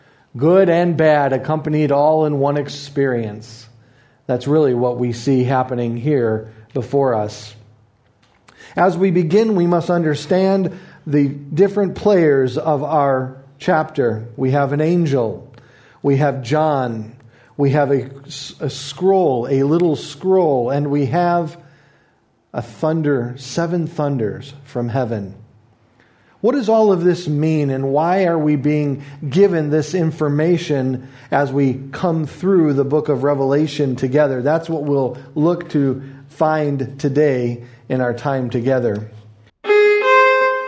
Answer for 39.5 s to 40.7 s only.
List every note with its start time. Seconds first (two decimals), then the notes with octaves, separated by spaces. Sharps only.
39.65 G#4
40.03 C5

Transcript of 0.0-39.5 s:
good and bad, accompanied all in one experience. That's really what we see happening here before us. As we begin, we must understand the different players of our chapter. We have an angel, we have John, we have a, a scroll, a little scroll, and we have a thunder, seven thunders from heaven. What does all of this mean, and why are we being given this information as we come through the book of Revelation together? That's what we'll look to find today in our time together.